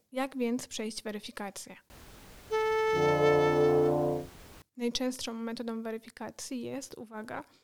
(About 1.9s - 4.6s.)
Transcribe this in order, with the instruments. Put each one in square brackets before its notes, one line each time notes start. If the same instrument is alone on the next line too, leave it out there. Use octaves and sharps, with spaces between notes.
[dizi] A4
[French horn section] F2 D3